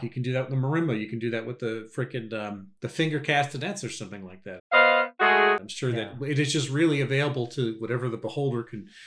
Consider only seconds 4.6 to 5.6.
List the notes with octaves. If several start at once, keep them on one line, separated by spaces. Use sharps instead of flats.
B3 C5 D#5 F5
G#3 A3 F#4 G#4